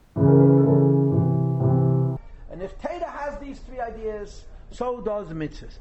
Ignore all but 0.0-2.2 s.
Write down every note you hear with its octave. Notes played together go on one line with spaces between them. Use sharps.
C#3 E3
A#4
B4
A4
C#3 E3 A#4
C3 E3
C3 E3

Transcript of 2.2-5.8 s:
And if Torah has these three ideas, so does mitzvahs.